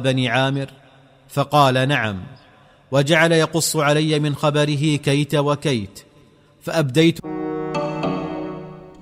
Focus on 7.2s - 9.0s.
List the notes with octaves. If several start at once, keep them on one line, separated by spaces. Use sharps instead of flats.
D#3 F#3
D4
F#2